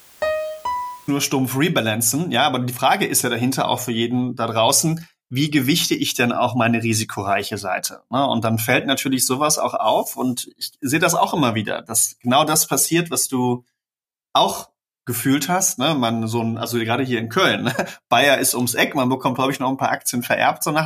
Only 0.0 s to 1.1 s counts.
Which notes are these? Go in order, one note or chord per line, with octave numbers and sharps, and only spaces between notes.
D#5
B5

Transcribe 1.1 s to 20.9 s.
nur stumpf rebalancen, ja, aber die Frage ist ja dahinter auch für jeden da draußen, wie gewichte ich denn auch meine risikoreiche Seite? Ne? Und dann fällt natürlich sowas auch auf und ich sehe das auch immer wieder, dass genau das passiert, was du auch gefühlt hast, ne, man so ein, also gerade hier in Köln, ne? Bayer ist ums Eck, man bekommt, glaube ich, noch ein paar Aktien vererbt, so nach